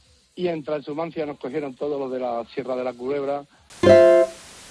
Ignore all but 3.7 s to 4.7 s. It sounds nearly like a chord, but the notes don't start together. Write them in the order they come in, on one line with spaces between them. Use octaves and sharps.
F4 C5 E5